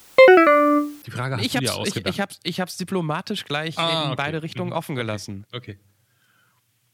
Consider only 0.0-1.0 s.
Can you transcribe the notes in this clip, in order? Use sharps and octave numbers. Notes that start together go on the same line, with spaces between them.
C5
F#4
E4
D4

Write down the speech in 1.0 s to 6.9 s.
Die Frage hast ich du dir ausgedacht. Ich, ich, hab's, ich hab's diplomatisch gleich ah, in okay. beide Richtungen mhm. offen gelassen. Okay.